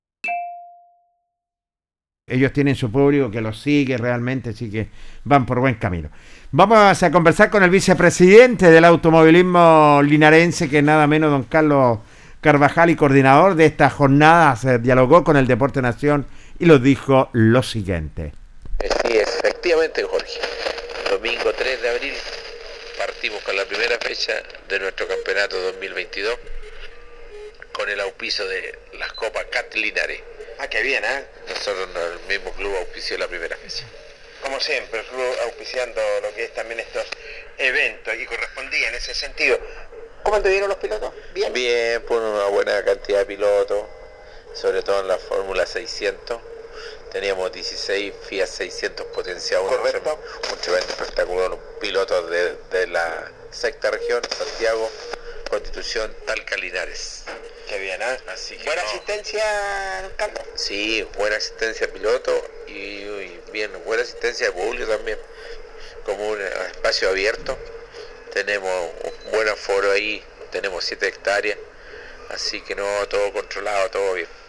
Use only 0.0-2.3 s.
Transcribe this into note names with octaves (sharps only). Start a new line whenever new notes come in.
F5 D7 E7